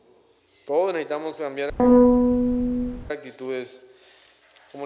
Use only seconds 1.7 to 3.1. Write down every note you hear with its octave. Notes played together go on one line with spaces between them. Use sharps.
B3